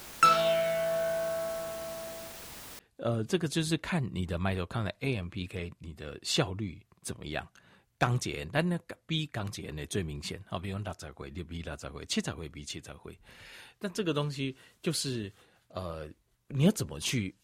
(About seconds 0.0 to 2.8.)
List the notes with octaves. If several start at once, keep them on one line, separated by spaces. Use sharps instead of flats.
E3 A3 E6